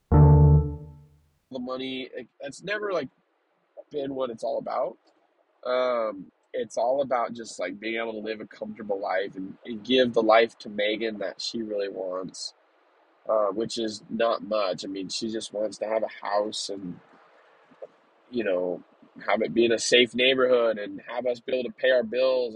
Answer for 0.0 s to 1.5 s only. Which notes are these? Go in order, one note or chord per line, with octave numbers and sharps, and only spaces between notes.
D#2 D3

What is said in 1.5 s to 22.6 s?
the money. It, it's never like been what it's all about. Um, it's all about just like being able to live a comfortable life and, and give the life to Megan that she really wants, uh, which is not much. I mean, she just wants to have a house and, you know, have it be in a safe neighborhood and have us be able to pay our bills